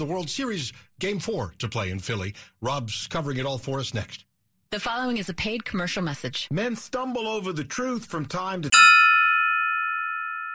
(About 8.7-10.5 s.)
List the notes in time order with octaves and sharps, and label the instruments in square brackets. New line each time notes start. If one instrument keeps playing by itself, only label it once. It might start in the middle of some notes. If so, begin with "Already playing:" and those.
[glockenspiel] E6 F6 A6 D#7 E7 F#7